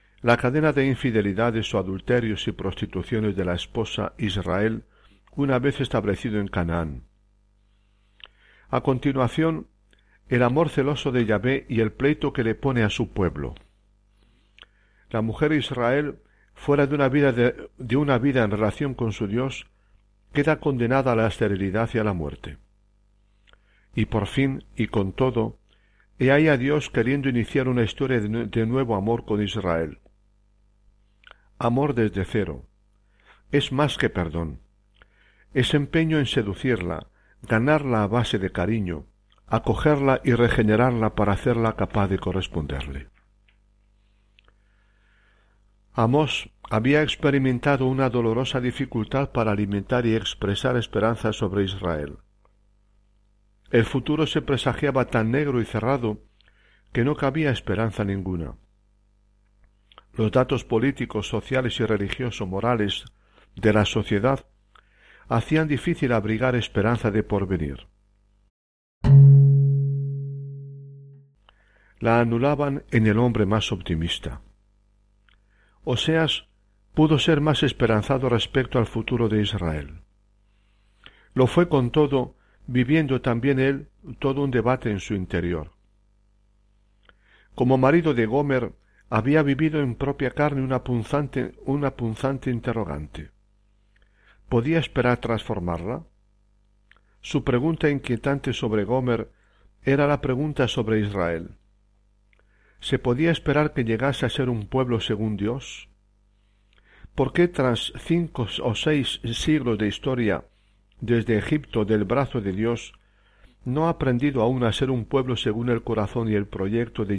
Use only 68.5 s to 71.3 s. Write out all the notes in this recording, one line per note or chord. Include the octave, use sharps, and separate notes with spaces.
C#3 A#3